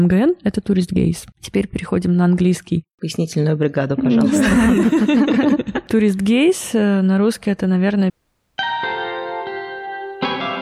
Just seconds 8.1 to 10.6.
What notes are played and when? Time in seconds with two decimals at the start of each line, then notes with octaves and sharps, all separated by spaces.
8.59 G5 A#5
8.83 F4 G4 A4 C5
9.47 G4
10.22 C4 G4 B4 C#5 G#5
10.40 G3 E5 F5 D6